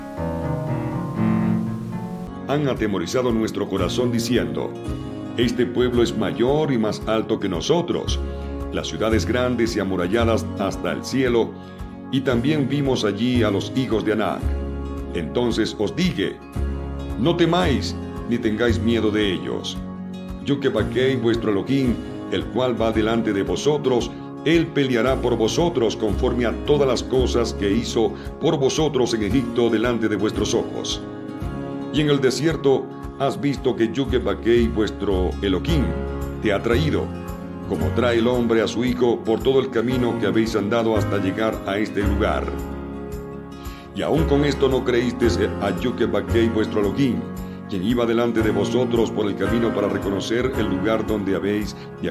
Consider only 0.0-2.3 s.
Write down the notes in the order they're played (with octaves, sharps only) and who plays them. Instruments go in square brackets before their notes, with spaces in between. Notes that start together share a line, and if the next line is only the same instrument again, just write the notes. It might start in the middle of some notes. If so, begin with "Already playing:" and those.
Already playing: [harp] G#3 C#4
E2
C3 D#3 G#3
[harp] C#2 [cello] A#2
[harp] C3 F3
[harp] C2 [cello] A2
[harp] A#2 F3
A#2
F#3 A3